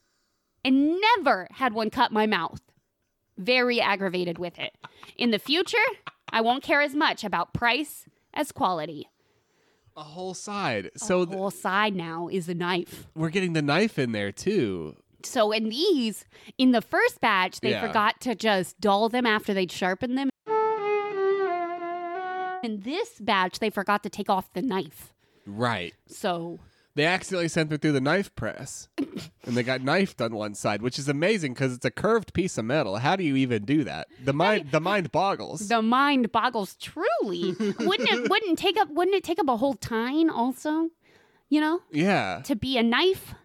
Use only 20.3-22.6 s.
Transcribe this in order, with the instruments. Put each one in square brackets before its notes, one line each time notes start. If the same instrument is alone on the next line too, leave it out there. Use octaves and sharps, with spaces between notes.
[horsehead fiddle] A4
G#4
G4
F4
F4
F#4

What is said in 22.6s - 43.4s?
In this batch, they forgot to take off the knife. Right. So They accidentally sent it through the knife press, and they got knifed on one side, which is amazing because it's a curved piece of metal. How do you even do that? The mind, the mind boggles. the mind boggles truly. wouldn't it wouldn't take up wouldn't it take up a whole tine also? You know? Yeah, To be a knife?